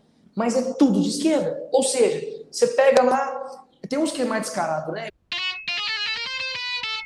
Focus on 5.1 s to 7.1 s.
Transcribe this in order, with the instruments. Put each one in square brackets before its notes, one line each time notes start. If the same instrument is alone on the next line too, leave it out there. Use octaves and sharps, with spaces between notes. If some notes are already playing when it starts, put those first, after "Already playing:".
[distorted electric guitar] F4
F#4
F4
G#4
A4
G#4
A4
A#4
C5
C5
B4
A4